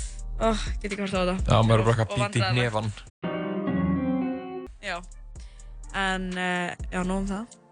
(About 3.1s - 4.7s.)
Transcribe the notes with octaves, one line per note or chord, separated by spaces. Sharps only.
F3 G3 D#4 F#4
E2 B2 F#3 C#4
C4
F#4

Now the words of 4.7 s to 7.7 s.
Já, en uh, já, nóg um það.